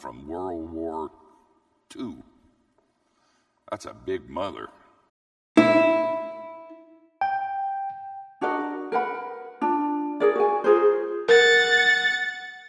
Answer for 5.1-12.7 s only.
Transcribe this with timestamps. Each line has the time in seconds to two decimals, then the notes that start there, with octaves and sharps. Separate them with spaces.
5.57 E4
7.21 G5
8.41 D4 F#4 A#4 D#5
8.92 A#4 B4 F#5 B5
9.61 D4 F4
10.20 G#4 A#4 D5
10.35 F#4 G#5
10.64 F4 G#4 A#4 C5
11.29 A#4 F#5 A6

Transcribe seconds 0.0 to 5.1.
from World War II. That's a big mother.